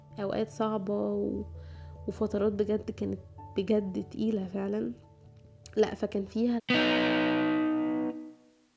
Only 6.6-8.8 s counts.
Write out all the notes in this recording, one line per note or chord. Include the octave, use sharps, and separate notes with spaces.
B3 D#4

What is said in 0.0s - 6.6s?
أوقات صعبة و... وفترات بجد كانت بجد تقيلة فعلا. لأ فكان فيها